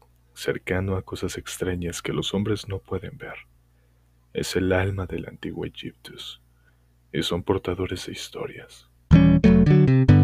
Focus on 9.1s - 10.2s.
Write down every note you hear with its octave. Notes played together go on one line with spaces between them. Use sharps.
D#1 E3 G3 C#4
F1 D2 F#3 A3
D3 F#3
C3
G2 D3 B3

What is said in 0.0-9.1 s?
cercano a cosas extrañas que los hombres no pueden ver. Es el alma del antiguo Egiptus, y son portadores de historias,